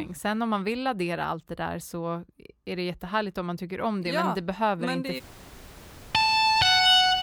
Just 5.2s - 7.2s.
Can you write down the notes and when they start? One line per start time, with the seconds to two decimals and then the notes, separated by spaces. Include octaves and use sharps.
6.15 A5
6.62 F#5